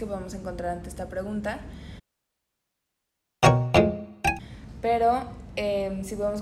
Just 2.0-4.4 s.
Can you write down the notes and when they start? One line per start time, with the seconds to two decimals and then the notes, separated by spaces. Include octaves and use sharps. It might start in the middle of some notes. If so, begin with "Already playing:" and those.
3.43 B2 F#4 A#4 C#5 G5 C#6
3.75 F2 A2 G#3
4.25 G5 G#5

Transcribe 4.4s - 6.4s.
pero em, si podemos